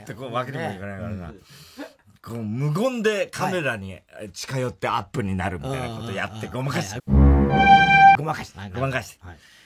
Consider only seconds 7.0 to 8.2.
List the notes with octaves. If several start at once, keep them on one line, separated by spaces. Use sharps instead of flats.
C#2
G5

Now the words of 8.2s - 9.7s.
ごまかして。ごまかして。